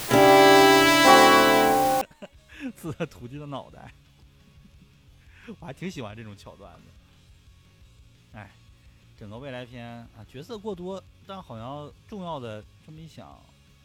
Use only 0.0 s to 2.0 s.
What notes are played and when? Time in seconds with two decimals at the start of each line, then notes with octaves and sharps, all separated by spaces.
0.11 C#3 D4 E4 G4
1.05 A3 C4 F#4